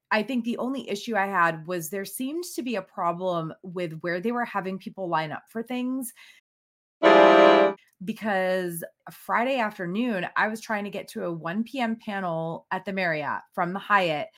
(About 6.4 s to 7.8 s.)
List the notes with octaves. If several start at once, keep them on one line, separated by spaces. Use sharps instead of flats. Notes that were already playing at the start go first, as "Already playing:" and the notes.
F3 G3 G#3 D4 E4 G#4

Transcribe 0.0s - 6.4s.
I think the only issue I had was there seemed to be a problem with where they were having people line up for things